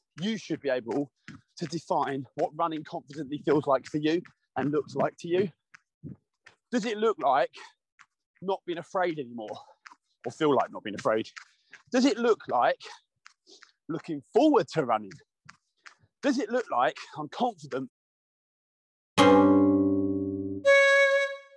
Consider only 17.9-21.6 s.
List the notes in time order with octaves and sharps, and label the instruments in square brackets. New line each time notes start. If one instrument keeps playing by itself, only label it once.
[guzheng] G2 C#4 C5
[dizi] C#5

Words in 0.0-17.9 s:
you should be able to define what running confidently feels like for you and looks like to you. Does it look like not being afraid anymore or feel like not being afraid? Does it look like looking forward to running? Does it look like I'm confident